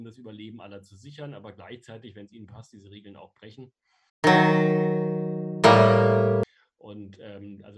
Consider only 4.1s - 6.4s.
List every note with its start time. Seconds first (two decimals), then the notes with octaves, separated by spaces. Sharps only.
4.24 D#3 F#3
5.64 A2 G3 A#3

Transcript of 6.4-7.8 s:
und ähm, also